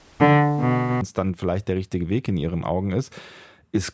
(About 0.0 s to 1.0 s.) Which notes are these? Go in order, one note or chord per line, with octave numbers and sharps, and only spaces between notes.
D3
B2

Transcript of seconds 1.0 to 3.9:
es dann vielleicht der richtige Weg in ihren Augen ist, ist,